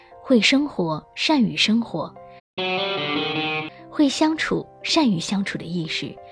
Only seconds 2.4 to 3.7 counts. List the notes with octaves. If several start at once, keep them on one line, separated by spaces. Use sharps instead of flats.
F#3
G3
D3
D#3
D#3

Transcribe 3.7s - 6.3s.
会相处、善于相处的意识，